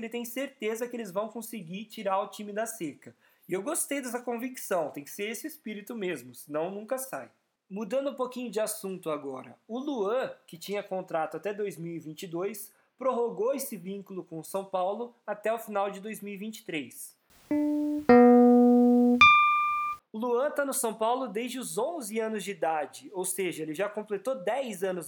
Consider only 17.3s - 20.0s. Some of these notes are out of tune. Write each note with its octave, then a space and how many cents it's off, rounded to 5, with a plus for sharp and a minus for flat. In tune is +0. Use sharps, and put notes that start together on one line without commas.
D4 +20
B3 -25
D6 +25